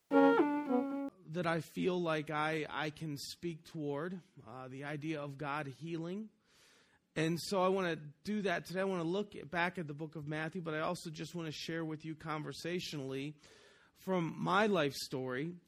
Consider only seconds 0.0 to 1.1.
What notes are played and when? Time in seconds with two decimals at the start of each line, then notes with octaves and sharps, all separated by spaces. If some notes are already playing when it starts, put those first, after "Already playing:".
0.12 C#4 A#4
0.40 D4
0.69 B3 C#4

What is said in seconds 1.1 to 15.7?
that I feel like I, I can speak toward uh, the idea of God healing. And so I want to do that today. I want to look back at the book of Matthew, but I also just want to share with you conversationally from my life story.